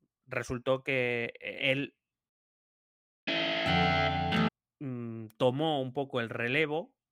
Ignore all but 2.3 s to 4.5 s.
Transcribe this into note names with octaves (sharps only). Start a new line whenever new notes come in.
C#4 E4
F2 D3 E5 F#5 G5
B1 E3 G3 A3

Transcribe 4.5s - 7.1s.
mm, tomó un poco el relevo